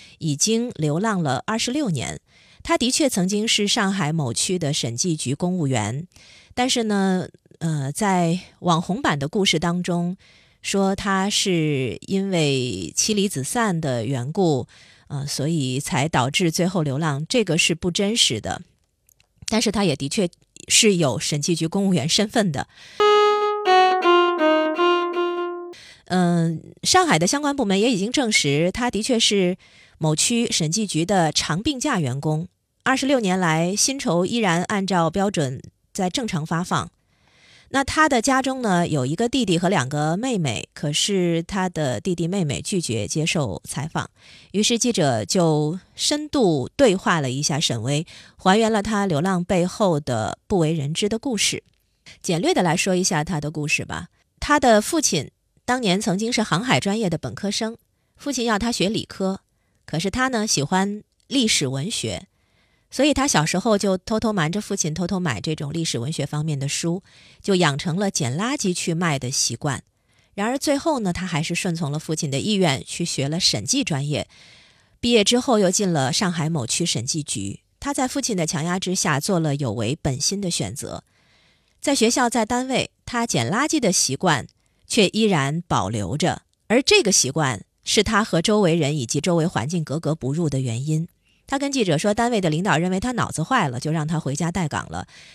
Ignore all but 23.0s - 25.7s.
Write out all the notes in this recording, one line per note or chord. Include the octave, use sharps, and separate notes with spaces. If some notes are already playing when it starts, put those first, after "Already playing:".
Already playing: G#4
F#4
F4
D#4
F4
F4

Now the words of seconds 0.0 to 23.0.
已经流浪了二十六年。他的确曾经是上海某区的审计局公务员，但是呢，呃，在网红版的故事当中，说他是因为妻离子散的缘故，呃，所以才导致最后流浪，这个是不真实的。但是他也的确。是有审计局公务员身份的，